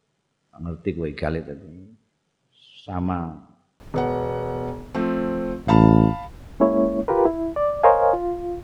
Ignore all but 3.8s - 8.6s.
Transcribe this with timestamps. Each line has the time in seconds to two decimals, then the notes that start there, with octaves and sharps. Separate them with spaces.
3.94 E1 B3 F#5
4.94 F3 A3 C4
5.68 A1 F5 A5 B5
6.60 G#3 A#3 C#4 E4 C#5
7.08 F4 G4 A#4 B4
7.26 E4
7.56 D5
7.83 A#4 C5 C#5 D#5 F5 G#5
8.13 F4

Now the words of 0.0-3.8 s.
ngerti gue egaliter sama